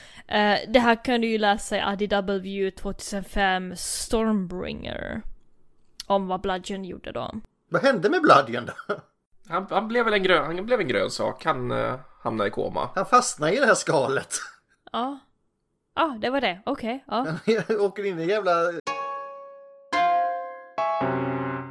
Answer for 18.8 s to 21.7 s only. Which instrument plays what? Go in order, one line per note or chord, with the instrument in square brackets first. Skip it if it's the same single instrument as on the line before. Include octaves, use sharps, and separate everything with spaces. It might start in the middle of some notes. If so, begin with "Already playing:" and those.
[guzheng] C#5 G#5
[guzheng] F4 C5 C6 [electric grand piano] G#6
[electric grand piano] E5 G#5 C#6
F#2 C3 C#4